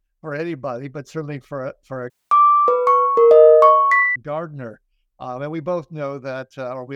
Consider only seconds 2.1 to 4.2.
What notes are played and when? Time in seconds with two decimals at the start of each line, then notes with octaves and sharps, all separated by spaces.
2.31 D6
2.68 B4
2.87 C#6
3.17 A#4
3.31 D#5
3.62 C#6
3.91 B6